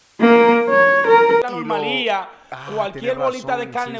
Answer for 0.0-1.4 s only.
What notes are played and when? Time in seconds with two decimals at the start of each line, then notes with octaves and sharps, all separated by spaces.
0.20 A#3 A#4
0.70 C#5
1.07 A#4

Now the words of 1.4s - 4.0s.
lo- anomalía, Ah, cualquier bolita de carne,